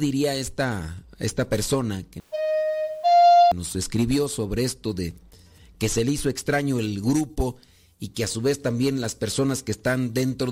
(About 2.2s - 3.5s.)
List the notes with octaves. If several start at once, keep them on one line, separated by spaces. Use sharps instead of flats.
D#5
F5